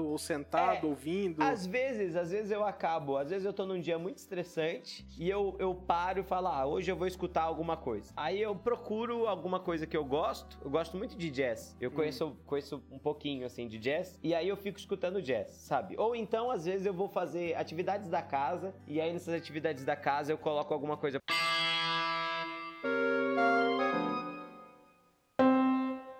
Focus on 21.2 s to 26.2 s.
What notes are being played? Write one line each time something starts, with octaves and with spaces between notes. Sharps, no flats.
E3 E4 D6 C7
C3 A#4 C#5
A#3 F5
C6
C4 C#5 D#6
D2 F3 B3
C4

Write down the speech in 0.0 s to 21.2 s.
ou sentado, É, ouvindo. Às vezes, às vezes eu acabo, às vezes eu tô num dia muito estressante e eu, eu paro e falo, ah, hoje eu vou escutar alguma coisa. Aí eu procuro alguma coisa que eu gosto. Eu gosto muito de jazz. Eu conheço, conheço um pouquinho assim de jazz. E aí eu fico escutando jazz, sabe? Ou então, às vezes, eu vou fazer atividades da casa e aí nessas atividades da casa eu coloco alguma coisa